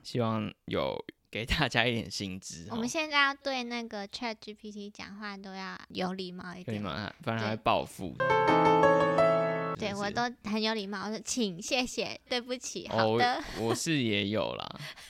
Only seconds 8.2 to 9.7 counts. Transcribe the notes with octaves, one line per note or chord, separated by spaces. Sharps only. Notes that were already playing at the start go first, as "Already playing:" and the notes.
Already playing: C3 E3 C5 C#5
A4
E3 C4 D#4 A4
A4
C#5
C#5
E5